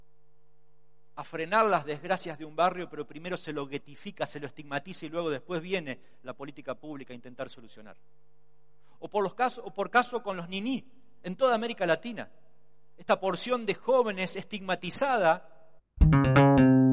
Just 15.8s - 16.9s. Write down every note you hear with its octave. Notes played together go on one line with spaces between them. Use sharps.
D#3
C#3
C3
C#3
C3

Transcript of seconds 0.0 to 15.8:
a frenar las desgracias de un barrio, pero primero se lo guetifica, se lo estigmatiza y luego después viene la política pública a intentar solucionar. O por, los casos, o por caso con los niní en toda América Latina. Esta porción de jóvenes estigmatizada